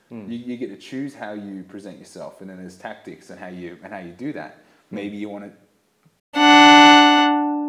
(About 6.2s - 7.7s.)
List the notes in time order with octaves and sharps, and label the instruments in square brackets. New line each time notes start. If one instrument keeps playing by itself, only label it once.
[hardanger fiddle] D4 F#5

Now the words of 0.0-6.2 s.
You, you get to choose how you present yourself, and then there's tactics and how you and how you do that. Maybe you want to